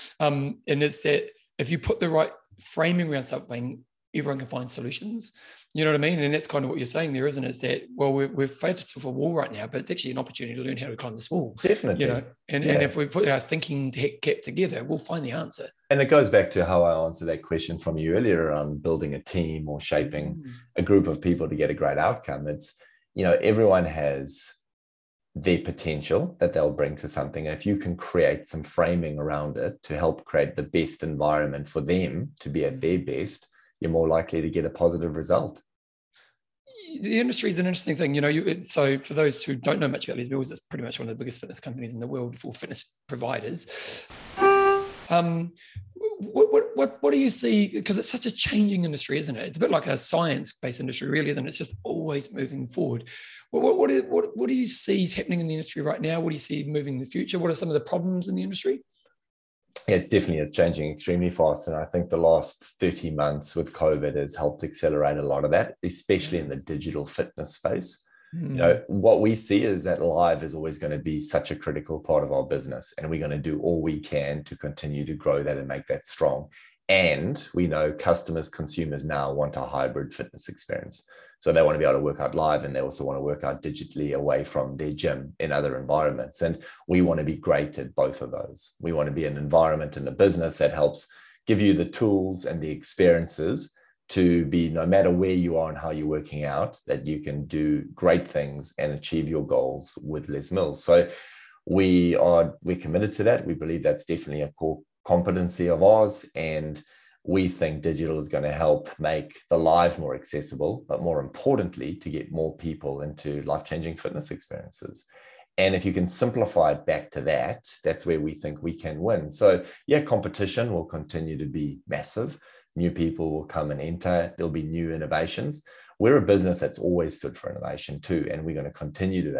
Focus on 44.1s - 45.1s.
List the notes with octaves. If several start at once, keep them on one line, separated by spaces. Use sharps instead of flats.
G4